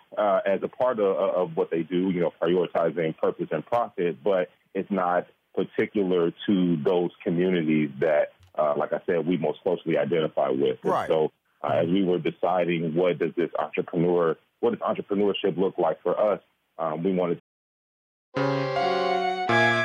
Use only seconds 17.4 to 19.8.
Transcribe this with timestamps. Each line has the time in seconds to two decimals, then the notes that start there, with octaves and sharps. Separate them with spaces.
18.36 C#3 C#4 G4 C5
18.76 F#3 F5 F#5
19.49 A#2 E5 F5 G#5 D6 G#6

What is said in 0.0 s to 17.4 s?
uh, as a part of, of what they do, you know, prioritizing purpose and profit, but it's not particular to those communities that, uh, like I said, we most closely identify with. And Right. So uh, as we were deciding what does this entrepreneur, what does entrepreneurship look like for us, um, we wanted